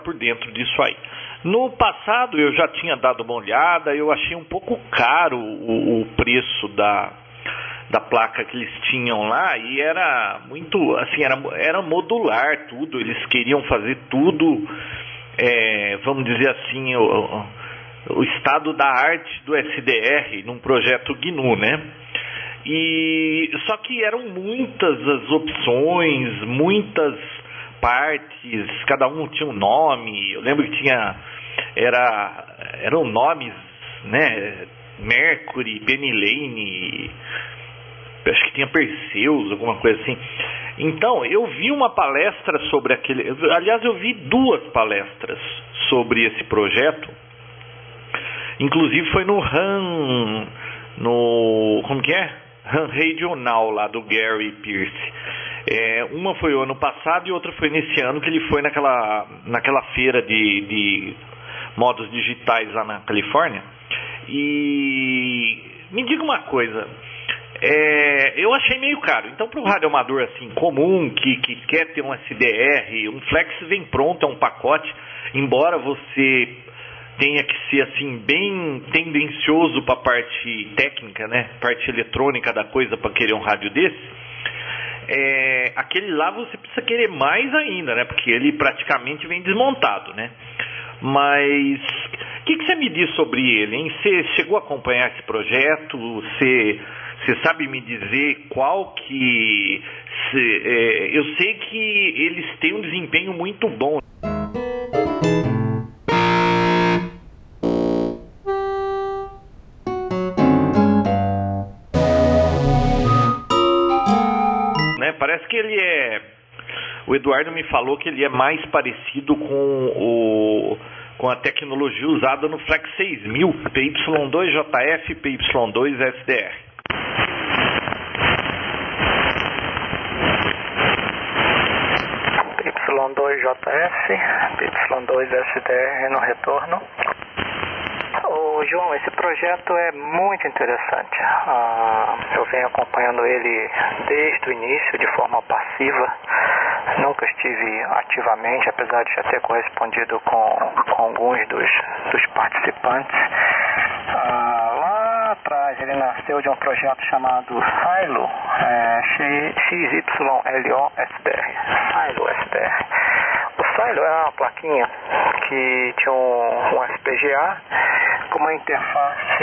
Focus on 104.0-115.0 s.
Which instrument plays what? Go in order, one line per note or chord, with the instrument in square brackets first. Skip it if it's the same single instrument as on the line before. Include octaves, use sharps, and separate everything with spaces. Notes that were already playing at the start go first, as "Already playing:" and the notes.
[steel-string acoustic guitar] D#2 G#3 E5
A#3 B3
D#4 G#4 A4 D5 F5
D4 E4 F#4
B2 E3 D#4 G#4 B4 A5
A2 C3
[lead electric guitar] F3 A#4
[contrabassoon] A#1
[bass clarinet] G4
[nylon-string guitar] F#4
F#3
G2 D3 D#3 C4 C#4 F#4
G2 G#3 C#4
G2 B3 F5
[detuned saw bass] E2 [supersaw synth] C#3 B3 [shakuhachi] D#5
[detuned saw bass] D1 [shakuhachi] F#5
[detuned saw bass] A#2 [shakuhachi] D#6
[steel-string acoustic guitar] C#4 A#4 [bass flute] F4 [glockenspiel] B5 D#6 E6
[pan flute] G5
[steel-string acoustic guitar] G#3 A#3 A4 [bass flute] F#5
[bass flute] D#3 [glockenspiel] B5 B6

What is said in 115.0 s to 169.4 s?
né? Parece que ele é. O Eduardo me falou que ele é mais parecido com o com a tecnologia usada no Flex 6000, PY2JF e PY2SDR. PY2JF, PY2SDR no retorno. João, esse projeto é muito interessante. Ah, eu venho acompanhando ele desde o início de forma passiva. Nunca estive ativamente, apesar de já ter correspondido com, com alguns dos, dos participantes. Ah, lá atrás ele nasceu de um projeto chamado Silo é, XYLO-SDR. Silo SDR. O Silo é uma plaquinha que tinha um, um FPGA com uma interface